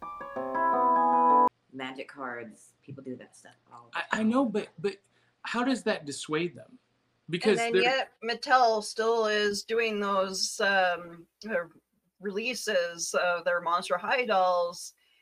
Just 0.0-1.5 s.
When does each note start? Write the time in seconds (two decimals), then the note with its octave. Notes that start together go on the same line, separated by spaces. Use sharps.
0.02 D6
0.21 C#5
0.36 C3
0.54 E4
0.73 B3
0.96 G#5
1.13 B4
1.30 D3